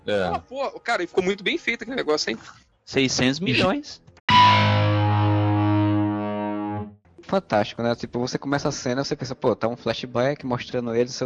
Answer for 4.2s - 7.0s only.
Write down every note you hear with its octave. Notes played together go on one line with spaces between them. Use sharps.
G#2 B5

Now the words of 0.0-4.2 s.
É. Ah, pô, cara, ficou muito bem feito aquele negócio, hein? 600 milhões